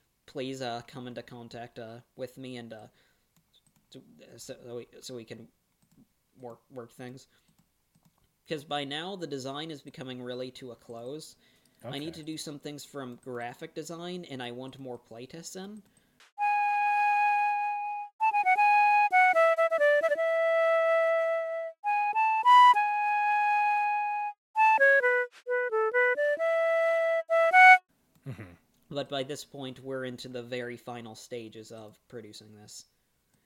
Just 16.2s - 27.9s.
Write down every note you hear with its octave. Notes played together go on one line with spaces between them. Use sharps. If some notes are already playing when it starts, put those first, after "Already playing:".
G#5
A5
G#5
F#5
G#5
F#5
E5
E5
E5
D5
E5
D5
E5
G#5
A5
B5
G#5
A5
C#5
B4
B4
A4
B4
D5
E5
E5
F#5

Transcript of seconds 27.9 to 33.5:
Mm-hmm. But by this point, we're into the very final stages of producing this.